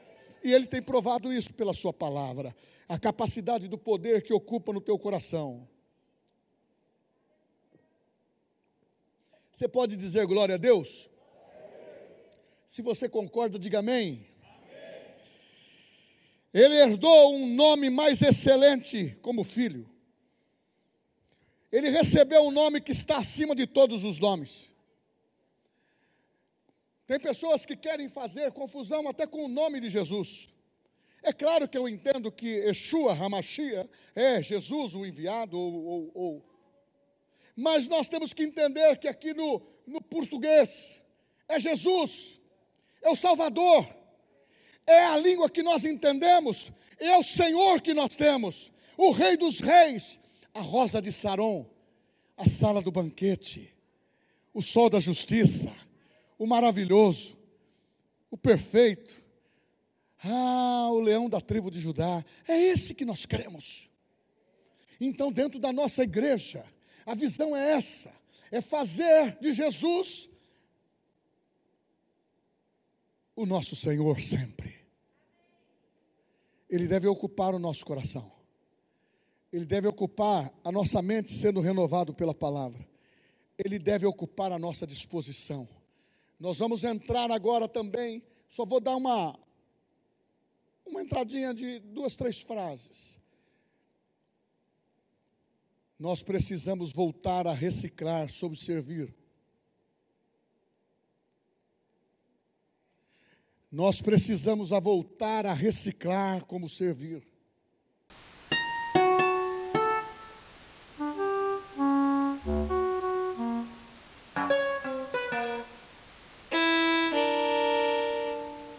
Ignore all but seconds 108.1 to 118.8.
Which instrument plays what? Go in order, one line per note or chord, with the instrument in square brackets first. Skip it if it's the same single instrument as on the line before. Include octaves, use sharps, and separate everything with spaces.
[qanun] A#5
F#4
A5
A4
[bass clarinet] D4
G4
C#4
D2
F#4
F#4
A#3
[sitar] F#2
C#5
C4
B4
A#3
[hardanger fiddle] E4
D4 A#4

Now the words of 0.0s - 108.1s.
E Ele tem provado isso pela Sua palavra, a capacidade do poder que ocupa no teu coração. Você pode dizer glória a Deus? Se você concorda, diga amém. Ele herdou um nome mais excelente como filho. Ele recebeu um nome que está acima de todos os nomes. Tem pessoas que querem fazer confusão até com o nome de Jesus. É claro que eu entendo que Yeshua Hamashia é Jesus o enviado, ou, ou, ou. mas nós temos que entender que aqui no, no português é Jesus é o Salvador, é a língua que nós entendemos, é o Senhor que nós temos, o Rei dos Reis, a rosa de Saron, a sala do banquete, o sol da justiça, o maravilhoso, o perfeito, ah, o leão da tribo de Judá, é esse que nós cremos. Então, dentro da nossa igreja, a visão é essa: é fazer de Jesus o nosso Senhor sempre. Ele deve ocupar o nosso coração. Ele deve ocupar a nossa mente sendo renovado pela palavra. Ele deve ocupar a nossa disposição. Nós vamos entrar agora também, só vou dar uma uma entradinha de duas, três frases. Nós precisamos voltar a reciclar sobre servir. Nós precisamos a voltar a reciclar como servir.